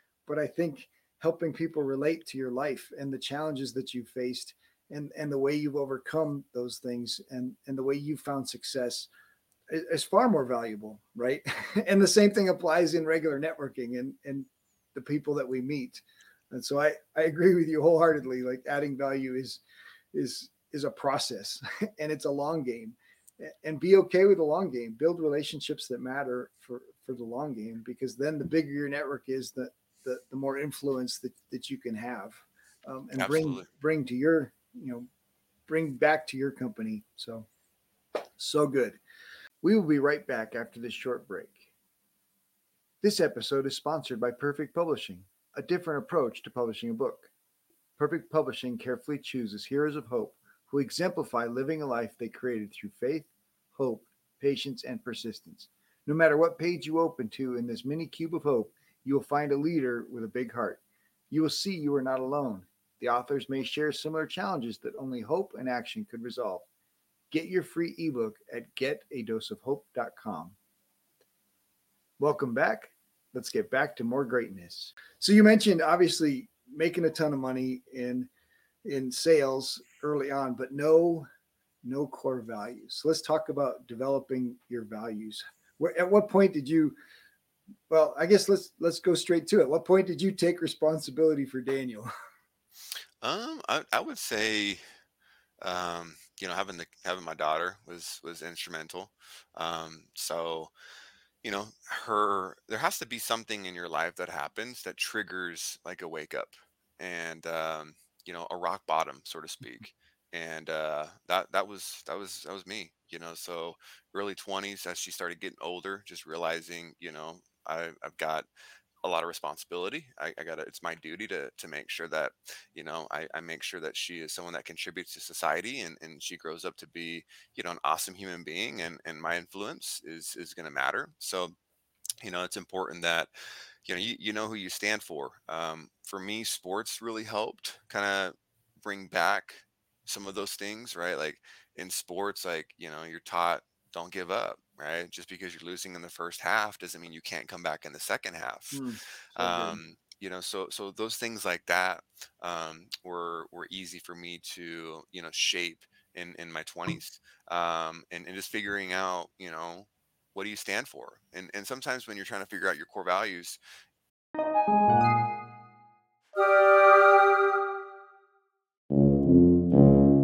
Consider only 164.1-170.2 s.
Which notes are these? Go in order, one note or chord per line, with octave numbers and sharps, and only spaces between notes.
D#4 D#5
G#5
G#3
A#2 F#5
D#6 C7
G4 D5 D#6 F6
C#2
F2
C#2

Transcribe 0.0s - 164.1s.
but I think helping people relate to your life and the challenges that you've faced and and the way you've overcome those things and and the way you've found success is, is far more valuable, right? and the same thing applies in regular networking and and the people that we meet. And so I I agree with you wholeheartedly. Like adding value is is is a process and it's a long game and be okay with the long game build relationships that matter for for the long game because then the bigger your network is the the, the more influence that, that you can have um, and Absolutely. bring bring to your you know bring back to your company so so good we will be right back after this short break this episode is sponsored by perfect publishing a different approach to publishing a book perfect publishing carefully chooses heroes of hope who exemplify living a life they created through faith, hope, patience, and persistence. No matter what page you open to in this mini cube of hope, you will find a leader with a big heart. You will see you are not alone. The authors may share similar challenges that only hope and action could resolve. Get your free ebook at getadoseofhope.com. Welcome back. Let's get back to more greatness. So you mentioned obviously making a ton of money in in sales early on, but no no core values. So let's talk about developing your values. Where, at what point did you? Well, I guess let's let's go straight to it. What point did you take responsibility for Daniel? Um, I, I would say, um, you know, having the having my daughter was was instrumental. Um, so, you know, her there has to be something in your life that happens that triggers like a wake up, and um, you know a rock bottom so to speak and uh, that that was that was that was me you know so early 20s as she started getting older just realizing you know I, i've got a lot of responsibility. I, I gotta it's my duty to to make sure that you know I, I make sure that she is someone that contributes to society and, and she grows up to be you know an awesome human being and and my influence is is going to matter. So you know it's important that you know you, you know who you stand for. Um, for me sports really helped kind of bring back some of those things right? Like in sports like you know you're taught don't give up right just because you're losing in the first half doesn't mean you can't come back in the second half mm, so um, you know so so those things like that um, were were easy for me to you know shape in in my 20s um, and, and just figuring out you know what do you stand for? And and sometimes when you're trying to figure out your core values,